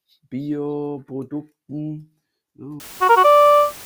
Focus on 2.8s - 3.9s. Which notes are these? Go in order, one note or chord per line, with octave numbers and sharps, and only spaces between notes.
F#4
A#4
F#4
D5